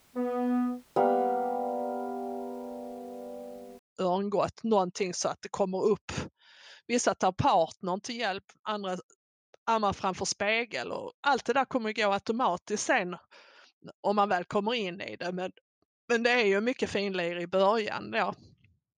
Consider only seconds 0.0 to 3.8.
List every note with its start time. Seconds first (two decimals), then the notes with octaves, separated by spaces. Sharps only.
0.16 B3
0.96 G3 A#3 B3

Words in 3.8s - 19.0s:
örngott, någonting så att det kommer upp. Vissa tar partnern till hjälp, andra ammar framför spegel och allt det där kommer gå automatiskt sen om man väl kommer in i det. Men men det är ju mycket finlir i början då.